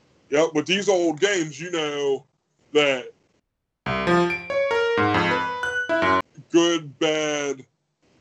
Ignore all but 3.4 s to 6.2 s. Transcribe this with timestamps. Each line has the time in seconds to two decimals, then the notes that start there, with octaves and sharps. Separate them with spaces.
3.86 C2
4.07 F3
4.30 D7
4.50 C#5
4.71 A#4
4.97 G#2
5.14 F2
5.31 B4
5.63 F#6
5.89 E4
6.02 F#2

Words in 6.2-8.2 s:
good, bad,